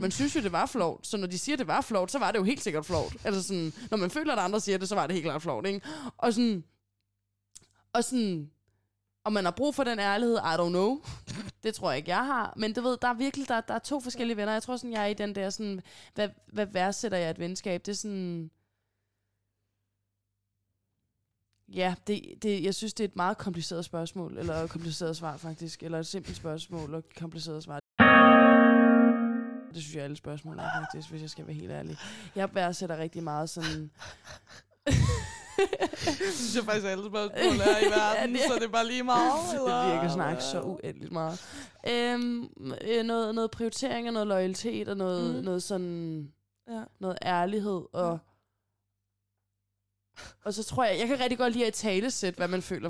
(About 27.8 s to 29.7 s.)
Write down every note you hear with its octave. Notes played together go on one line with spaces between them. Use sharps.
A#3 C4 C#5 D#5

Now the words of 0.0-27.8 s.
Mm. Man synes jo, det var flot. Så når de siger, det var flot, så var det jo helt sikkert flot. altså sådan, når man føler, at andre siger det, så var det helt klart flot, ikke? Og sådan, og sådan, om man har brug for den ærlighed, I don't know. Det tror jeg ikke, jeg har. Men du ved, der er virkelig, der, der er to forskellige venner. Jeg tror sådan, jeg er i den der sådan, hvad, hvad værdsætter jeg et venskab? Det er sådan, Ja, det, det, jeg synes, det er et meget kompliceret spørgsmål, eller et kompliceret svar faktisk, eller et simpelt spørgsmål og et kompliceret svar.